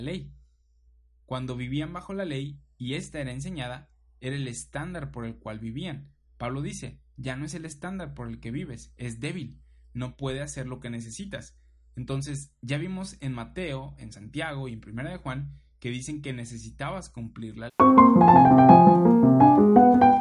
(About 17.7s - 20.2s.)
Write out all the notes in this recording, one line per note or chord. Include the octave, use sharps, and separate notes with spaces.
C4 C#6
A#3 C6
F3
G#5
A5
C3 G#5
G5
C3
G5
F3 G#5
F3
A#3
C3
D4 G#5
G#3
B3 F#5
B3
G5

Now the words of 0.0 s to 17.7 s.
ley. Cuando vivían bajo la ley y ésta era enseñada, era el estándar por el cual vivían. Pablo dice, ya no es el estándar por el que vives, es débil, no puede hacer lo que necesitas. Entonces, ya vimos en Mateo, en Santiago y en Primera de Juan que dicen que necesitabas cumplir la